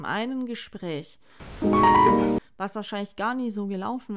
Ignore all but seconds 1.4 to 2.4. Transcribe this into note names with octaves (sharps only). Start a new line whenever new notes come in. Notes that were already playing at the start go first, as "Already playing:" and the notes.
B2 G#3 D#4
C#6
A#5
B5
G3 A#3 D#4